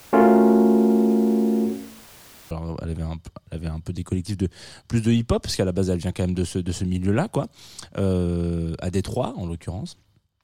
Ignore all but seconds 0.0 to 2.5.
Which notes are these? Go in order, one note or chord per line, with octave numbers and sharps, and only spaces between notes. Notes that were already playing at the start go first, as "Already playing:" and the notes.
A3 C#4 F4 F#4 A#4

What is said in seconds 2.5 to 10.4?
Alors, elle avait un elle avait un peu des collectifs de plus de hip hop parce qu'à la base elle vient quand même de ce de ce milieu là quoi. Euh, à Détroit en l'occurrence.